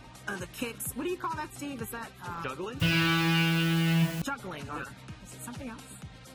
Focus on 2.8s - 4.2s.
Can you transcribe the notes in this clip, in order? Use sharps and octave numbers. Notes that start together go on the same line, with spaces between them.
E3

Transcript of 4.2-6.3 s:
Juggling, or yeah. is it something else?